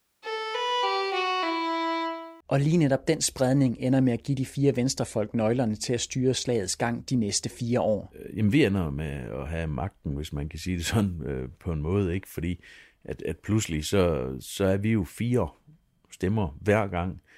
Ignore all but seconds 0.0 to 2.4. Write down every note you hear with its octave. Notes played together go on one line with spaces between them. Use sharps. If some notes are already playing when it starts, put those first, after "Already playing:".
A4
B4
G4
F#4
E4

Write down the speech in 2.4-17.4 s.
Og lige netop den spredning ender med at give de fire venstrefolk nøglerne til at styre slagets gang de næste fire år. Jamen, vi ender med at have magten, hvis man kan sige det sådan øh, på en måde, ikke? Fordi at, at pludselig så, så er vi jo fire stemmer hver gang,